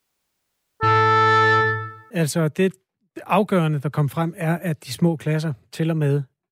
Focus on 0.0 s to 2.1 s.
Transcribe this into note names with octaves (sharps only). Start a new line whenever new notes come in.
A2 A4